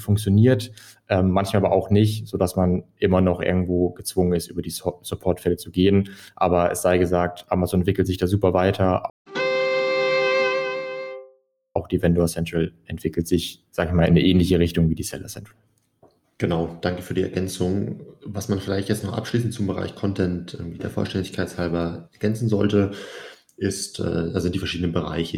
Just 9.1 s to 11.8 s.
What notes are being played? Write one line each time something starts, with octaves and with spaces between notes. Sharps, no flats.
G4 C5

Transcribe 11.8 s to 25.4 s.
Auch die Vendor Central entwickelt sich, sage ich mal, in eine ähnliche Richtung wie die Seller Central. Genau, danke für die Ergänzung. Was man vielleicht jetzt noch abschließend zum Bereich Content äh, der Vollständigkeit halber ergänzen sollte, ist, äh, also die verschiedenen Bereiche.